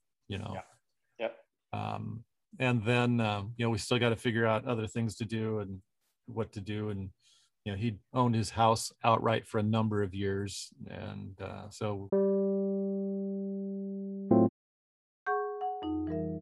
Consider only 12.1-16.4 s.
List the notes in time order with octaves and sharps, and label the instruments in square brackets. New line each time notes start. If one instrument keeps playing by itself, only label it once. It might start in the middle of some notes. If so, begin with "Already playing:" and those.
[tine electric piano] G3
A2 F#3 A3 C4 F4
[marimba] G#4 F#5 C#6 G6
F#5
F2 D#4
E3 G3 A#4 E5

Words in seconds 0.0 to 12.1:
you know. Yeah. Yep. Um, and then um, you know we still got to figure out other things to do and what to do and you know he owned his house outright for a number of years and uh, so